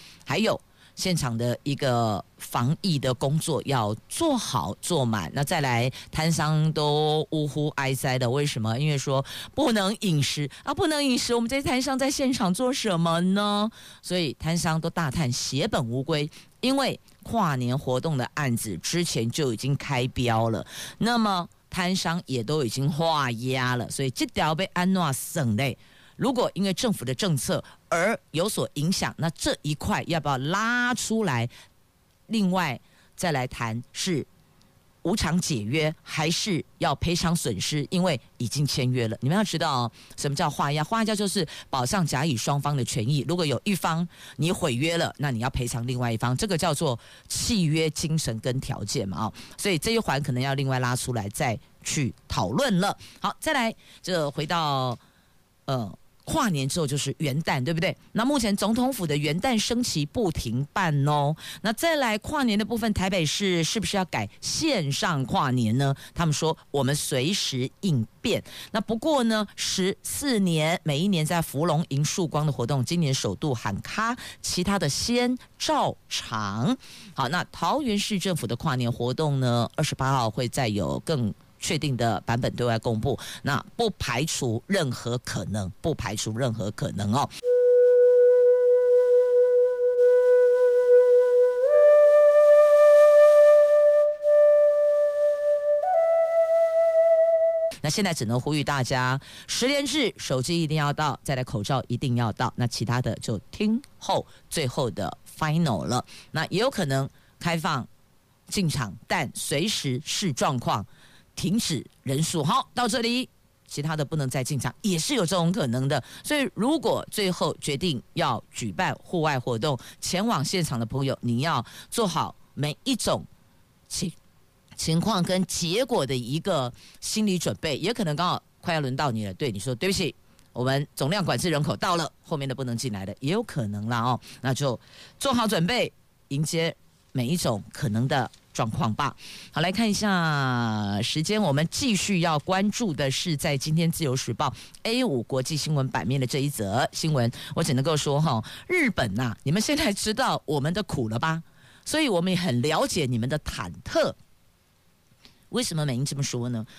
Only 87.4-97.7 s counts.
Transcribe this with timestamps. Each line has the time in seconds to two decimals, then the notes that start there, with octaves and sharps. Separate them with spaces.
87.44 B4
89.98 B4
91.68 D5
94.24 D5
95.83 F#5
95.94 E5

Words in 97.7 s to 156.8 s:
那现在只能呼吁大家，十连制手机一定要到，再来口罩一定要到，那其他的就听后最后的 final 了。那也有可能开放进场，但随时视状况停止人数。好，到这里。其他的不能再进场，也是有这种可能的。所以，如果最后决定要举办户外活动，前往现场的朋友，你要做好每一种情情况跟结果的一个心理准备。也可能刚好快要轮到你了，对你说对不起，我们总量管制人口到了，后面的不能进来的，也有可能啦哦。那就做好准备，迎接每一种可能的。状况吧。好，来看一下时间，我们继续要关注的是在今天《自由时报》A 五国际新闻版面的这一则新闻。我只能够说哈，日本呐、你们现在知道我们的苦了吧？所以我们也很了解你们的忐忑。为什么美英这么说呢？